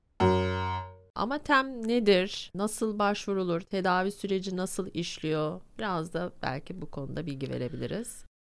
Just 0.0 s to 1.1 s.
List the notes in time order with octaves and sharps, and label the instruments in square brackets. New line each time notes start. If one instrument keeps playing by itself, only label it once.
[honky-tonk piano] F#2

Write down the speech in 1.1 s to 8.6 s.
AMATEM nedir? Nasıl başvurulur? Tedavi süreci nasıl işliyor? Biraz da belki bu konuda bilgi verebiliriz.